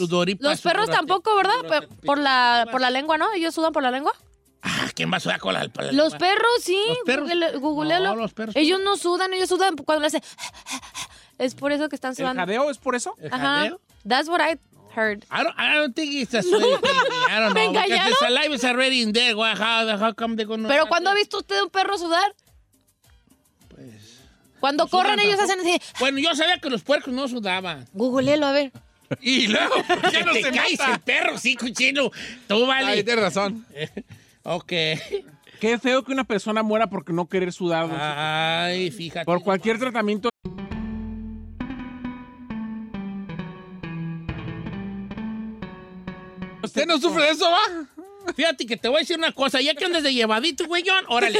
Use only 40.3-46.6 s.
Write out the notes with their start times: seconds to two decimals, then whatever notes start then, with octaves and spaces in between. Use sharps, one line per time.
40.45 F#3
40.58 G3
40.70 E1 D#2 A3
41.60 B3
41.70 C4
41.79 B3
42.05 B3
42.50 A3
42.94 G3
43.29 E3
43.39 F#3
43.83 E3
44.28 B1 A2 E3
44.38 D#3
44.48 E3
44.66 A3
44.73 G3
45.11 G3
45.17 A3
45.62 F#3
46.07 F#3
46.42 F#3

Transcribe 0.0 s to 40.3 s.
Sudoríparas, Los perros tampoco, ¿verdad? Por la, por la lengua, ¿no? Ellos sudan por la lengua. Ah, ¿quién va a sudar con la... la- Los perros, sí. ¿Los perros? Google- googlealo. No, los perros Ellos no sudan, ellos sudan cuando le hacen... Es por eso que están ¿El sudando. jadeo es por eso? ¿El Ajá. jadeo? That's what I heard. I don't, I don't think it's a sweaty thing. I don't ¿Me know. Because the saliva is already in there. Why- How, how come they gonna- Pero ¿cuándo ha visto usted un perro sudar? Pues... Cuando sudan corren ellos hacen así. Bueno, yo sabía que los puercos no sudaban. Googleelo, a ver. Y luego, ¿por qué no te se caes el perro, sí, cochino. Tú, Ay, vale. tienes razón. ok. Qué feo que una persona muera por no querer sudar. Ay, fíjate. Por cualquier tratamiento.